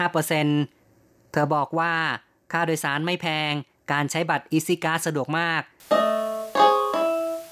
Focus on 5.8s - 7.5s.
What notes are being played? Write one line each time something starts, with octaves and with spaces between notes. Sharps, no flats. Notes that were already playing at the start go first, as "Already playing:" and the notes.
A3 D#5
G#4 C5 C#5
E4